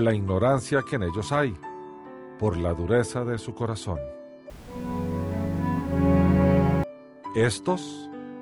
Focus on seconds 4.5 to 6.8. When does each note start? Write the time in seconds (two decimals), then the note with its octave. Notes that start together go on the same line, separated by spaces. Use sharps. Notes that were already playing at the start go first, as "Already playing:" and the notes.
4.68 F#2 C#3 E3 B3
5.28 A3
5.57 B3
5.86 E2 C#3 F#3 C#4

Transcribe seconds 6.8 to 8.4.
Estos,